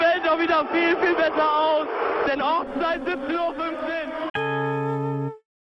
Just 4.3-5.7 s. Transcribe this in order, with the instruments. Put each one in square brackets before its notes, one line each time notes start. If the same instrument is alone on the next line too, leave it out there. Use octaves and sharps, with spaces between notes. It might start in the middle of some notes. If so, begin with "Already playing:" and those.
[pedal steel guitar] C#3 D#5 G#5 [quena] A4